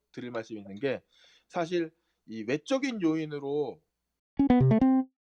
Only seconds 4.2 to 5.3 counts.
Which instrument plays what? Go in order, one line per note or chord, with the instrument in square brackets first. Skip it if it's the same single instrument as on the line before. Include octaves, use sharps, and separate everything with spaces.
[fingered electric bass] C#4
B3
C3
A3
C4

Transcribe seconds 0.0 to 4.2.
드릴 말씀이 있는 게 사실 이 외적인 요인으로